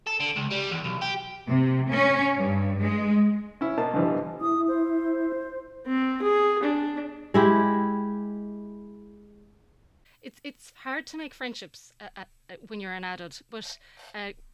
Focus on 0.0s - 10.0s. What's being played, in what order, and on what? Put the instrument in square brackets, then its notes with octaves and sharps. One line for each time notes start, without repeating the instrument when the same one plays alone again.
[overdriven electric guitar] A4
D3
C#2
G3
E2
B1
G4
[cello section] C3
C#4
G2
G#3
[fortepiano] C#4 E4
B2 A#3 A5
G2 B2 D3 E3 F3 G3
[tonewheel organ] E4 [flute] D#6
[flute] C5
[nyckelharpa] C4
G#4
D4
[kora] G#3 E4 G4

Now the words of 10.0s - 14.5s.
It's it's hard to make friendships uh, uh, when you're an adult, but. Uh,